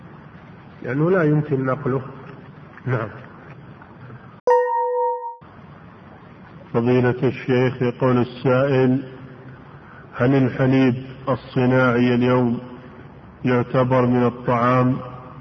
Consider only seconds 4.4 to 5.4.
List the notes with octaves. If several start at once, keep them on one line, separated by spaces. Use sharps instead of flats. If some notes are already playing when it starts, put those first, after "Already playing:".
B4 A#5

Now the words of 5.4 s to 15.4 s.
فضيلة الشيخ يقول السائل هل الحليب الصناعي اليوم. يعتبر من الطعام